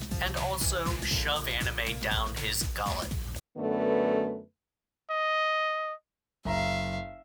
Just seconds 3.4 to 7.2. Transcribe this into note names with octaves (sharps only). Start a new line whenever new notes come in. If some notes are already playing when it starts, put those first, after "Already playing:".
F#2 D3 A3 B3 B4
D#5
F#1 E5 F5 A#5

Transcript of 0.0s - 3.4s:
and also shove anime down his gullet.